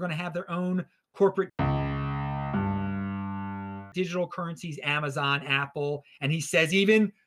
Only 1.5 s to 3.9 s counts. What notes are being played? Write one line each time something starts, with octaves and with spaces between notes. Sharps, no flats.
C#2
G2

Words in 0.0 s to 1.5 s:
going to have their own corporate